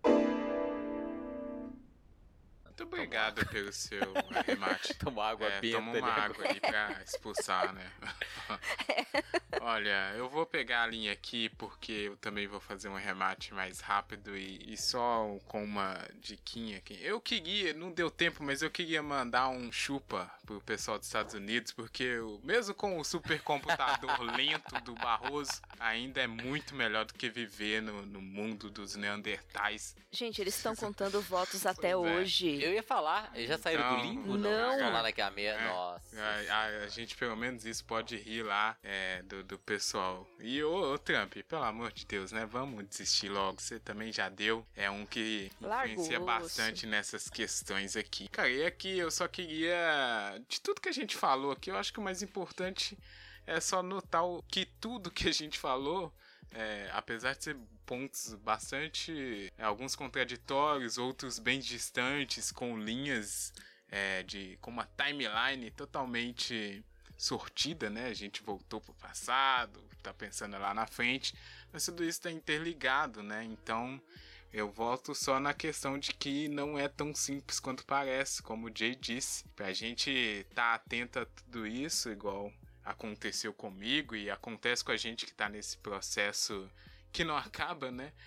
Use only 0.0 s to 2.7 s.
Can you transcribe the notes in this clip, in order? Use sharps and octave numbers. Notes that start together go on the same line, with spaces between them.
A#3 C4 D4 E4 G#4 B4